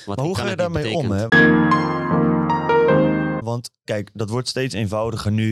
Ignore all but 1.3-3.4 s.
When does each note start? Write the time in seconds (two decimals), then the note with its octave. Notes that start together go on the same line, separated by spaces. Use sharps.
1.32 F2 D#3 A#3 G#6
1.71 C6
2.11 F2 D#3 A#3
2.50 A#5
2.69 A#4
2.88 D#2 D#3 G#3 C4 C5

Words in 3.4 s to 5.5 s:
Want kijk, dat wordt steeds eenvoudiger nu.